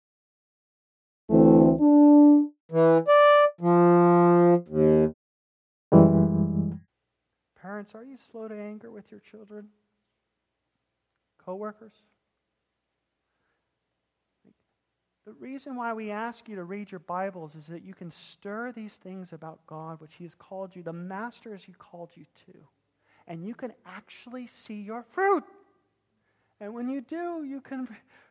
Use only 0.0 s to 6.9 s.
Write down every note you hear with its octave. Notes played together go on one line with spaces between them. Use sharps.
D2 E3 A3 C4 E4
D4
E3
D5
F3
D#2
F#2 E3 G3 G#3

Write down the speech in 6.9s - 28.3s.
Parents, are you slow to anger with your children? Co-workers? The reason why we ask you to read your Bibles is that you can stir these things about God, which He has called you, the Master has He called you to. And you can actually see your fruit. And when you do, you can,